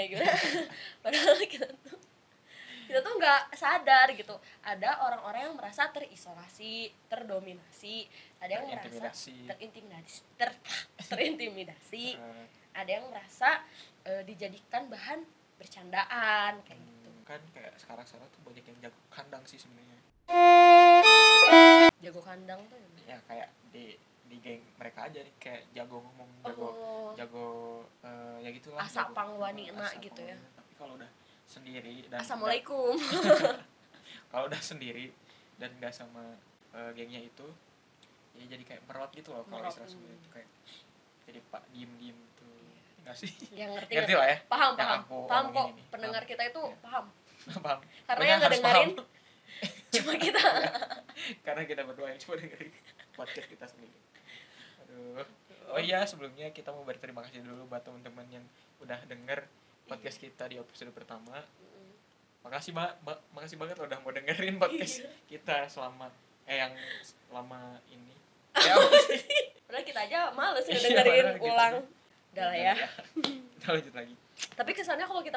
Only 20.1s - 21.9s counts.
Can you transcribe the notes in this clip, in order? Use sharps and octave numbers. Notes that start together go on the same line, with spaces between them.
F4
A4 D#6
E4 F#5